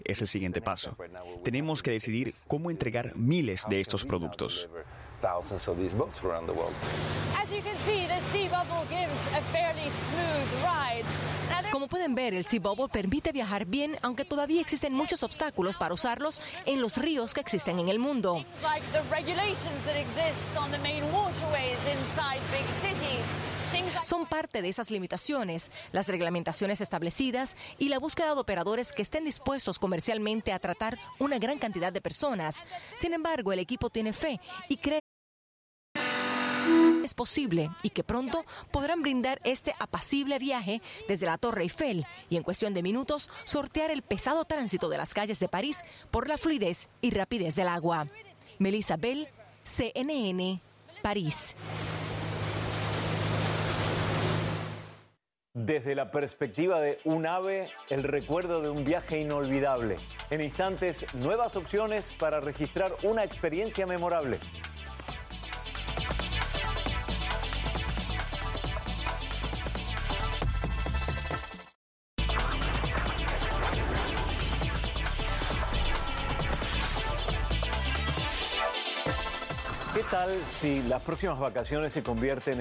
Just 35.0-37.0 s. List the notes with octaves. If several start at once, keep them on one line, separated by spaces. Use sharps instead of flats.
B3 D4
E4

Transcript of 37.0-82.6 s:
es posible y que pronto podrán brindar este apacible viaje desde la Torre Eiffel y en cuestión de minutos sortear el pesado tránsito de las calles de París por la fluidez y rapidez del agua. Melissa Bell, CNN, París. Desde la perspectiva de un ave, el recuerdo de un viaje inolvidable. En instantes, nuevas opciones para registrar una experiencia memorable. ¿Qué tal si las próximas vacaciones se convierten